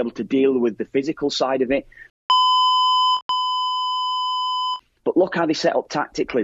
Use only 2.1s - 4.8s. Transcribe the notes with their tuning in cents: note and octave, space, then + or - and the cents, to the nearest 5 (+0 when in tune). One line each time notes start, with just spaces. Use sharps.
B5 +40
B5 +35